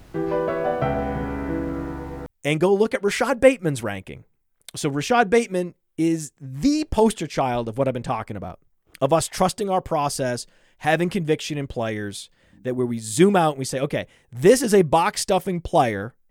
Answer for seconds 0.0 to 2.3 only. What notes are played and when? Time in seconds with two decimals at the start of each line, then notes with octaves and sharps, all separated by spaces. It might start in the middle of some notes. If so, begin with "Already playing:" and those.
0.14 E3 G4
0.31 B4 D5
0.47 B3 C#5 E5
0.64 D5 F#5
0.81 C#2 E5 G5
1.15 C#3
1.49 E3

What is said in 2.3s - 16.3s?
And go look at Rashod Bateman's ranking. So Rashod Bateman is the poster child of what I've been talking about, of us trusting our process, having conviction in players, that where we zoom out and we say, okay, this is a box stuffing player.